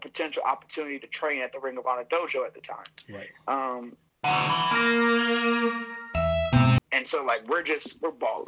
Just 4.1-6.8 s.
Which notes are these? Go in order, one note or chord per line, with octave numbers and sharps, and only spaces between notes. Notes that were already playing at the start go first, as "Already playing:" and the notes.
D3 F#3 F#5
E3
A#3 A#5 F6 A#6
E2 E5
G#2 B2 C4 G4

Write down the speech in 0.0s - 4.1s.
potential opportunity to train at the ring of honor dojo at the time. Right. Um,